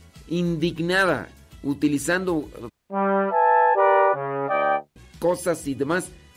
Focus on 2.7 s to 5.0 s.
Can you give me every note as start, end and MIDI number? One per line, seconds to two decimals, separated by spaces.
2.93 3.26 55
3.31 3.72 71
3.31 3.72 76
3.31 3.72 80
3.31 3.72 81
3.75 4.11 67
3.75 4.11 70
3.75 4.11 71
3.75 4.11 74
4.15 4.48 49
4.48 4.76 38
4.48 4.76 74
4.48 4.76 75
4.48 4.76 79